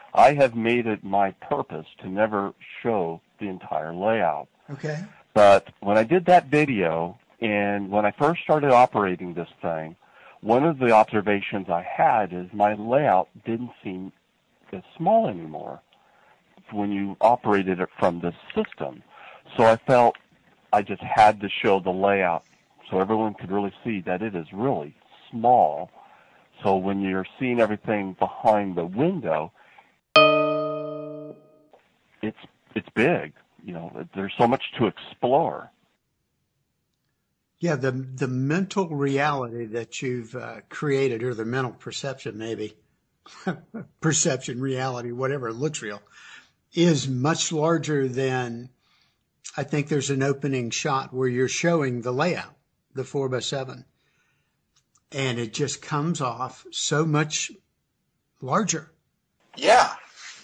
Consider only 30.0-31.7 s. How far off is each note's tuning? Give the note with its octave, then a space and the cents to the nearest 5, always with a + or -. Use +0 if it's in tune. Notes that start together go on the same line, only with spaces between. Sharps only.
D3 +25 D#5 +0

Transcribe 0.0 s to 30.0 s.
I have made it my purpose to never show the entire layout. Okay. But when I did that video, and when I first started operating this thing, one of the observations I had is my layout didn't seem as small anymore when you operated it from this system. So I felt I just had to show the layout so everyone could really see that it is really small. So when you're seeing everything behind the window,